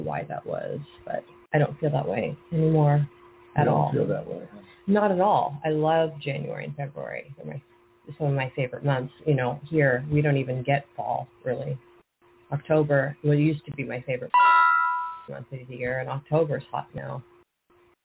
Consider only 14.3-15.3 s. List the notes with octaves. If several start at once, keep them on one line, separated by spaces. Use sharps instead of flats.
B5
F6
E6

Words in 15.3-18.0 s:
month of the year, and October's hot now.